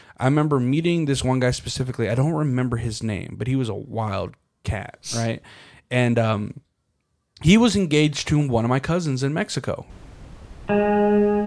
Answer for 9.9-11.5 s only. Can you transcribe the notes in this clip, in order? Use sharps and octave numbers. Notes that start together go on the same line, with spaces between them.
G#3